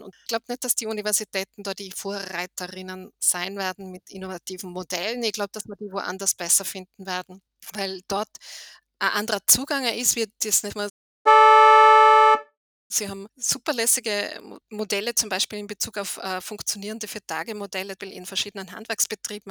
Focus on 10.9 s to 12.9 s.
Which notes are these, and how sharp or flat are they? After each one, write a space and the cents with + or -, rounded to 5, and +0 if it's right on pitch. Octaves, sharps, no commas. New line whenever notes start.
A4 -15 D5 +0